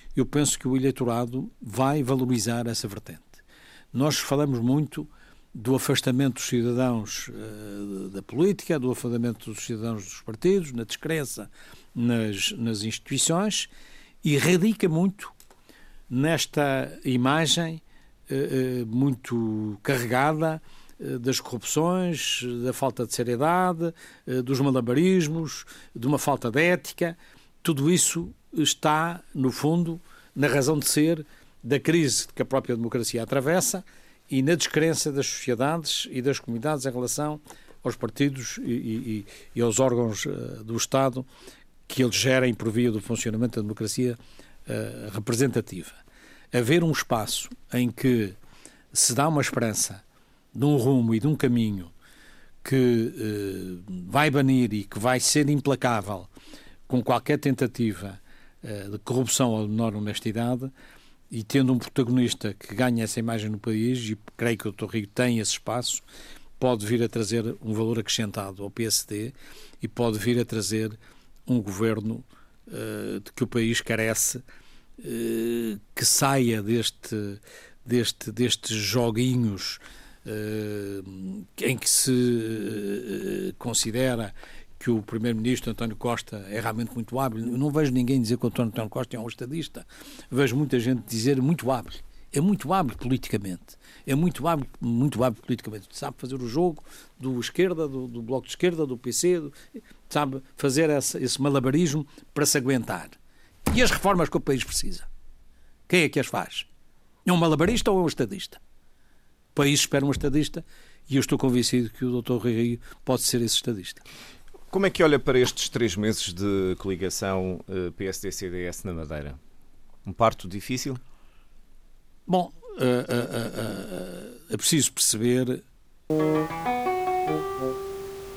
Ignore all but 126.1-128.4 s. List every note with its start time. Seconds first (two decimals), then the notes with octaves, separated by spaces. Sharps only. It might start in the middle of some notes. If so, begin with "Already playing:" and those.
Already playing: D#3
126.19 F#3
126.35 E3
126.50 E3
126.66 B3
126.86 F#4
127.07 F#4
127.27 D#3 G4
127.59 C3